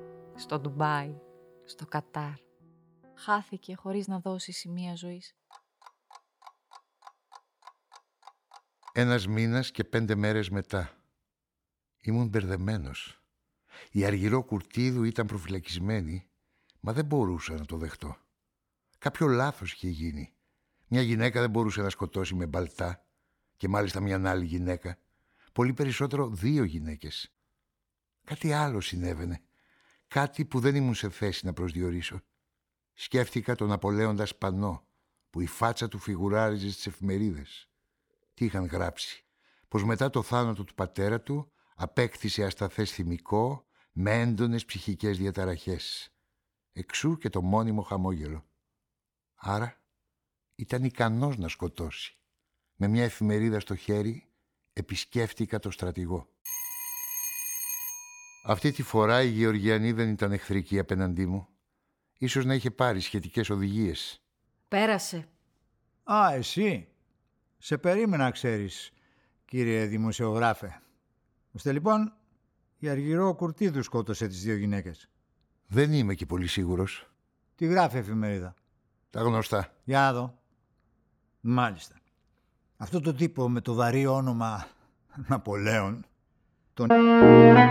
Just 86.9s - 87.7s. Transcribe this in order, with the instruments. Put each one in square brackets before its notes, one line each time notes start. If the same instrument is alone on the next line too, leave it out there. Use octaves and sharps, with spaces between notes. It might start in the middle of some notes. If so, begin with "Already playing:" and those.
Already playing: [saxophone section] A#3
[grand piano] B2 G#3 D#4 F#4
[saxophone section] B3